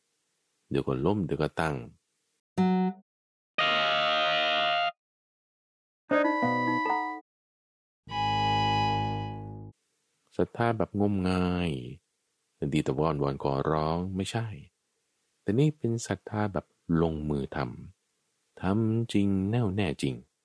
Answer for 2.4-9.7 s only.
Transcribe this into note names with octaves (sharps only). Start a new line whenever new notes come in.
F#3
D#5 F5
D4 D#4 C5 D5 D#5
D#4 B5
B2 B3 F5
D#4
A4 F#5 A5 A#5
G#1 G#5 B5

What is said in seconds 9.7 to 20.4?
ศรัทธาแบบงมงายดีตะวอนวอนขอร้องไม่ใช่แต่นี่เป็นศรัทธาแบบลงมือทำทำจริงแน่วแน่จริง